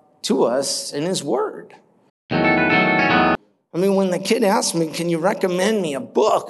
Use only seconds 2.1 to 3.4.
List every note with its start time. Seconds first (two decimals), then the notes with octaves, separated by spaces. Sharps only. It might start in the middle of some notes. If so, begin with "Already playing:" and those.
2.31 E2 D#3 F#3 A3
2.45 A4
2.58 B4
2.70 E2 D#3 F#3 A3 A4
2.99 C#4
3.10 E2 D#3 F#3 A3 B3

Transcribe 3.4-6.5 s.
I mean, when the kid asked me, Can you recommend me a book?